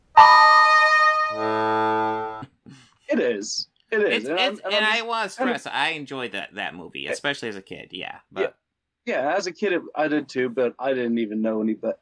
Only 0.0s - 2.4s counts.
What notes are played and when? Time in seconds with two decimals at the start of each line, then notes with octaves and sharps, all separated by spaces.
0.17 D#5 A5 B5 D6
1.32 A2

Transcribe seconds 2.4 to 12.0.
It is. It is. it's, and it's, and and I'm I just- was and- stressed. I enjoyed that that movie, especially as a kid. Yeah, but Yeah, as a kid, it, I did too, but I didn't even know any be-